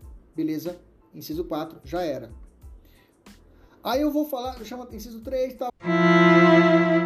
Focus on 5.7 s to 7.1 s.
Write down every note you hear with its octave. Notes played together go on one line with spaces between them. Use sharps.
F3 E4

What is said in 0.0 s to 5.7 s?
Beleza? Inciso 4, já era. Aí eu vou falar, eu chamo inciso 3, tá?